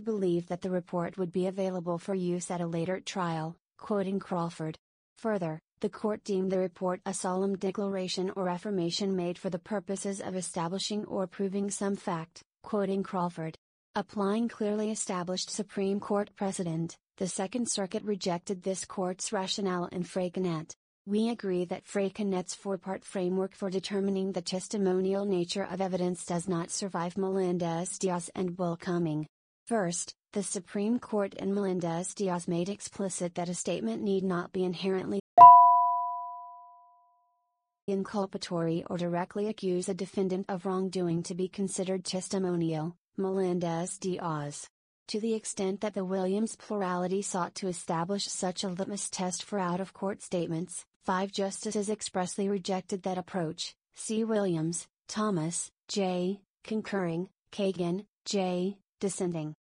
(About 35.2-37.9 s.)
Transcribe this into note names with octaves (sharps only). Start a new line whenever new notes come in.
F5 B5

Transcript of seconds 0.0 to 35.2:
believe that the report would be available for use at a later trial, quoting Crawford. Further, the court deemed the report a solemn declaration or affirmation made for the purposes of establishing or proving some fact, quoting Crawford. Applying clearly established Supreme Court precedent, the Second Circuit rejected this court's rationale in Freycinet. We agree that Freycinet's four-part framework for determining the testimonial nature of evidence does not survive Melendez-Diaz and Bullcoming. First, the Supreme Court in Melendez-Diaz made explicit that a statement need not be inherently